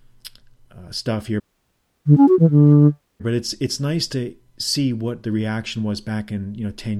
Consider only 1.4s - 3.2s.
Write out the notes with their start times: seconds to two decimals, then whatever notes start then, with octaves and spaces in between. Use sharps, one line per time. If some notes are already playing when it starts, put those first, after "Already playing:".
2.06 D3
2.17 C#4
2.28 F#4
2.39 E3
2.50 D3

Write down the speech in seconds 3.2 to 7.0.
But it's it's nice to see what the reaction was back in you know 10